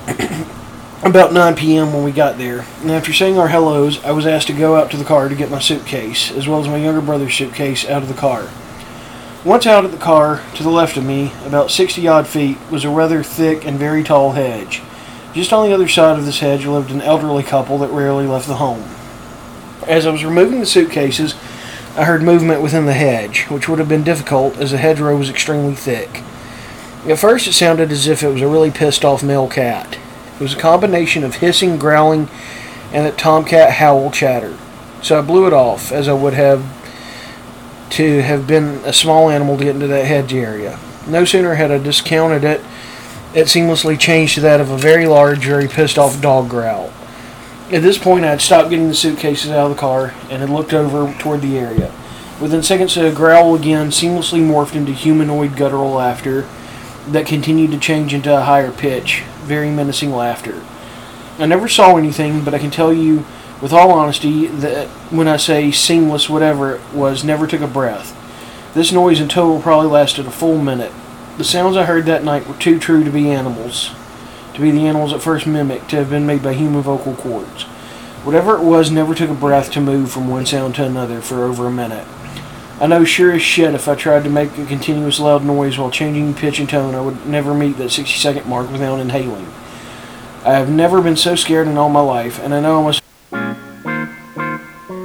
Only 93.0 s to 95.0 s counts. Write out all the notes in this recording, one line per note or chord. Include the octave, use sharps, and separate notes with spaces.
A#2 G#3 C#4 F4
D#3 A#3 F4 C5
D#3 A#3 F4 C5
F#3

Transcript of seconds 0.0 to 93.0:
About 9 p.m. when we got there, and after saying our hellos, I was asked to go out to the car to get my suitcase, as well as my younger brother's suitcase, out of the car. Once out of the car, to the left of me, about 60 odd feet, was a rather thick and very tall hedge. Just on the other side of this hedge lived an elderly couple that rarely left the home. As I was removing the suitcases, I heard movement within the hedge, which would have been difficult as the hedgerow was extremely thick. At first, it sounded as if it was a really pissed off male cat. It was a combination of hissing, growling, and that tomcat howl chatter. So I blew it off, as I would have to have been a small animal to get into that hedge area. No sooner had I discounted it, it seamlessly changed to that of a very large, very pissed off dog growl. At this point, I had stopped getting the suitcases out of the car and had looked over toward the area. Within seconds, the growl again seamlessly morphed into humanoid guttural laughter that continued to change into a higher pitch, very menacing laughter. I never saw anything, but I can tell you with all honesty that when I say seamless, whatever it was, never took a breath. This noise in total probably lasted a full minute. The sounds I heard that night were too true to be animals, to be the animals at first mimicked, to have been made by human vocal cords. Whatever it was never took a breath to move from one sound to another for over a minute. I know sure as shit if I tried to make a continuous loud noise while changing pitch and tone, I would never meet that 60 second mark without inhaling. I have never been so scared in all my life, and I know I must